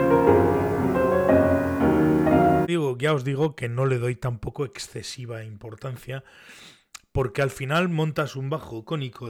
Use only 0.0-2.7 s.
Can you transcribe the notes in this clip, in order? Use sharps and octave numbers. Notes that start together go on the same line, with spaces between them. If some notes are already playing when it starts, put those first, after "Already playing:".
Already playing: D#2 C#3 F3 C5 F5
A#4
G#1 F#2 F3 G#4
C2 C3 F#3
C5
C#5
F#1 F2 C3 D#5
D#2 D#3 F#3
D#5
F2 D#3 F#3 F5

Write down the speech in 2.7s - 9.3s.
digo, ya os digo que no le doy tampoco excesiva importancia. Porque al final montas un bajo cónico